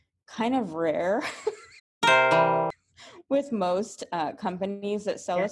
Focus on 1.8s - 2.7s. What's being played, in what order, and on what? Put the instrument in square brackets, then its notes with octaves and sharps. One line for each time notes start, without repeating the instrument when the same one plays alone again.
[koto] C3 A#4 C5
E3 G3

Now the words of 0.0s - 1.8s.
kind of rare.